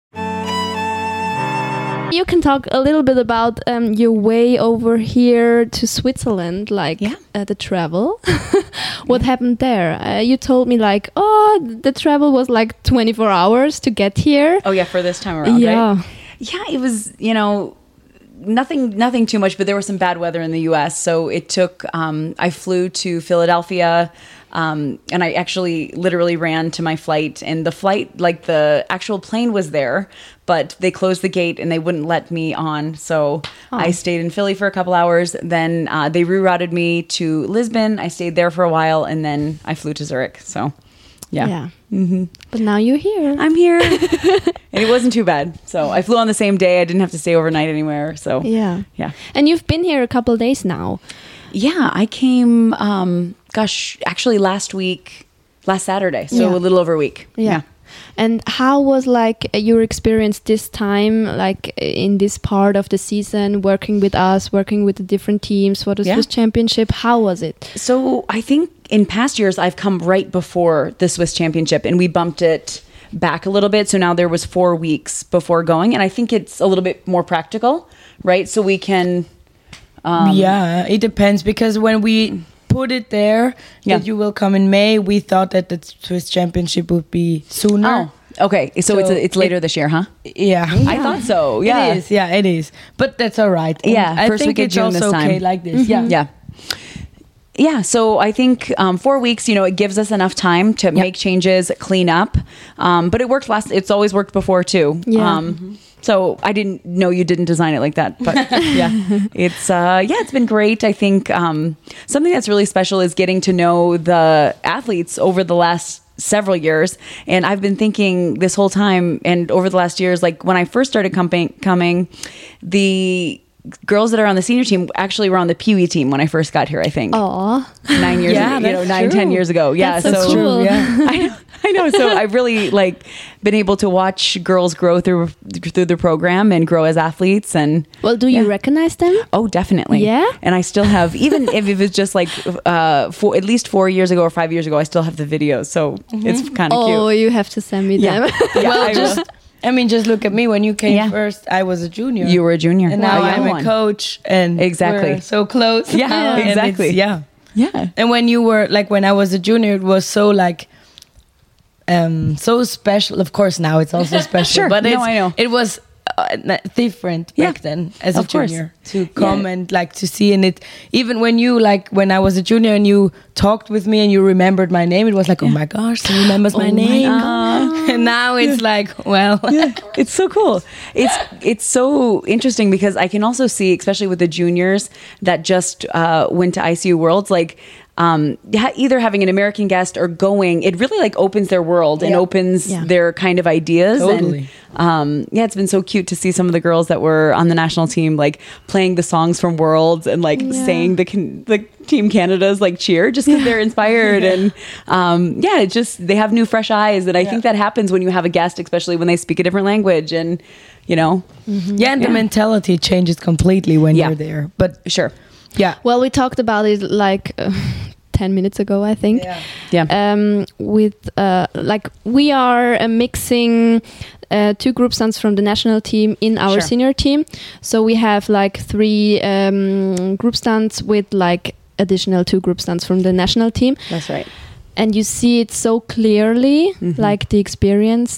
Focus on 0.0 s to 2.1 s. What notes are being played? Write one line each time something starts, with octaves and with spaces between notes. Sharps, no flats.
F#2 F#3 A3 A5
B5
A5
C3 D#3 G3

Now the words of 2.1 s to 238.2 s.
you can talk a little bit about um, your way over here to Switzerland, like Yeah. uh, the travel. what happened there? Uh, you told me like, oh, the travel was like 24 hours to get here. Oh yeah, for this time around, Yeah. right? Yeah, it was, you know, nothing nothing too much, but there was some bad weather in the US, so it took um I flew to Philadelphia um, and I actually literally ran to my flight and the flight like the actual plane was there, but they closed the gate and they wouldn't let me on. So I stayed in Philly for a couple hours. Then uh, they rerouted me to Lisbon. I stayed there for a while and then I flew to Zurich. So yeah. Yeah. But now you're here. I'm here. and it wasn't too bad. So I flew on the same day. I didn't have to stay overnight anywhere. So yeah. yeah. And you've been here a couple days now. Yeah, I came um gosh, actually last week, last Saturday. So Yeah. a little over a week. Yeah. And how was like your experience this time, like in this part of the season, working with us, working with the different teams for the Yeah. Swiss Championship? How was it? So I think in past years I've come right before the Swiss Championship and we bumped it back a little bit. So now there was four weeks before going. And I think it's a little bit more practical, right? So we can um, yeah, it depends because when we put it there Yeah. that you will come in May, we thought that the Swiss Championship would be sooner. Oh, okay. So, it's So it's later it- this year, huh? Yeah. I thought so. Yeah. It is, yeah, it is. But that's all right. And Yeah, I first think it's June also okay like this. Mm-hmm. Yeah. Yeah. Yeah, so I think um, four weeks, you know, it gives us enough time to make changes, clean up. Um, but it worked last, it's always worked before too. Yeah. Um, so I didn't know you didn't design it like that, but yeah, it's uh, yeah, it's been great. I think um, something that's really special is getting to know the athletes over the last several years, and I've been thinking this whole time, and over the last years, like when I first started coming, coming, the girls that are on the senior team actually were on the Pee Wee team when I first got here. I think Aw. nine years, Yeah, you know, nine, true. ten years ago. Yeah, That's so so cool. yeah. I know, I know. So I've really like been able to watch girls grow through through the program and grow as athletes and. Well, do you recognize them? Oh, definitely. Yeah? And I still have, even if it was just like uh, four, at least four years ago or five years ago, I still have the videos. So it's kind of Oh, cute. you have to send me Yeah. them. Yeah, well, I will. I mean, just look at me. When you came Yeah. first, I was a junior. You were a junior. and now a young I'm a coach, and Exactly. we're so close. Yeah, exactly. Yeah. Yeah. And when you were like when I was a junior, it was so like um so special. Of course, now it's also special. Sure. but No, I know. it was uh, different Yeah. back then as Of a course. junior to come and like to see and it even when you like when I was a junior and you talked with me and you remembered my name, it was like oh my gosh, she remembers my name. and now it's like well, it's so cool. It's it's so interesting because I can also see, especially with the juniors that just uh, went to ICU Worlds, like um, ha- either having an American guest or going, it really like opens their world and Yeah. opens Yeah. their kind of ideas. Totally. And um, yeah, it's been so cute to see some of the girls that were on the national team like playing the songs from Worlds and like Yeah. saying the can- the Team Canada's like cheer just because they're inspired and um, yeah, it just they have new fresh eyes and I think that happens when you have a guest, especially when they speak a different language and you know, yeah, and the mentality changes completely when Yeah. you're there. But sure, yeah, well, we talked about it like uh, 10 minutes ago, I think. Yeah. yeah, um, with uh, like we are uh, mixing uh, two group stunts from the national team in our Sure. senior team. So we have like three um, group stunts with like additional two group stunts from the national team, that's right. And you see it so clearly, Mhm. like the experience